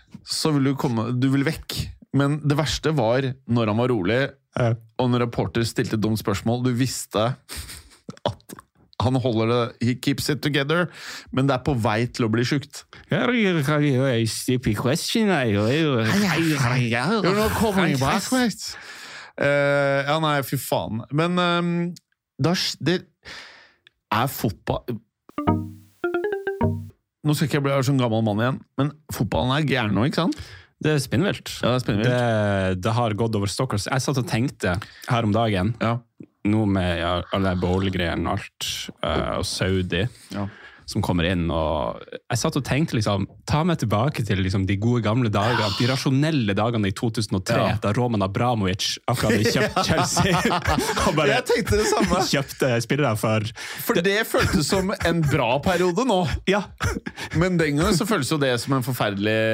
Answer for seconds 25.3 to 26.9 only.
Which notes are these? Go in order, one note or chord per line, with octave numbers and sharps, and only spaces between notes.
D4
G2 F3 A#3 D#4
F4
F4
G#4
G4
G4
G2 D#3 A#3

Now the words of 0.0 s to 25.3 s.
så ville du komme Du ville vekk. Men det verste var når han var rolig, Ja. og når reporter stilte dumt spørsmål. Du visste at han holder det He keeps it together, men det er på vei til å bli sjukt. Eh, ja, nei, fy faen. Men um, da, det er fotball